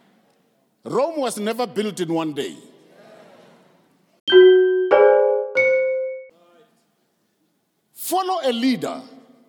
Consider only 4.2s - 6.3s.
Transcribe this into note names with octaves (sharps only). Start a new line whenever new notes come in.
F#4 G6 G7
G#4 B4 C5 D5 G#5
C5 C#7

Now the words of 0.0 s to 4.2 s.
Rome was never built in one day.